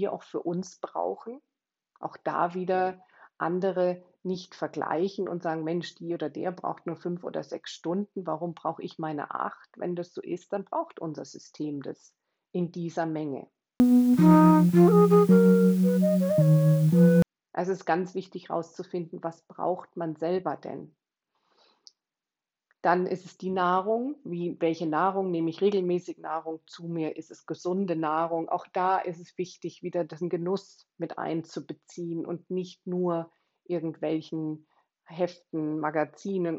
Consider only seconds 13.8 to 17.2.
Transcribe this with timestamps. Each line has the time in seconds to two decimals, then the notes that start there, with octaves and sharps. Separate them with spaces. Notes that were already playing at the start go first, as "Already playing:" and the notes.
Already playing: B3
14.18 F3 D#4
14.73 F3 F4
14.88 A#4
14.92 G#4
15.10 G#4
15.28 F#3 A#4
15.83 B4
16.01 D#5
16.20 C#5
16.30 D#5
16.38 D#3 C#5
16.93 F3 B4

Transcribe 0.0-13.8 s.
wir auch für uns brauchen. Auch da wieder andere nicht vergleichen und sagen, Mensch, die oder der braucht nur fünf oder sechs Stunden, warum brauche ich meine acht? Wenn das so ist, dann braucht unser System das in dieser Menge.